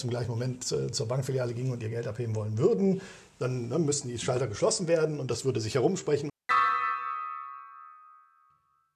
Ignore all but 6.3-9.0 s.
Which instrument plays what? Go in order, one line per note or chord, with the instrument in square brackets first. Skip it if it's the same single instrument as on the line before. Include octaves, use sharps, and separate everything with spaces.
[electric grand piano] C#6 D#6 E6 G6 A6 B6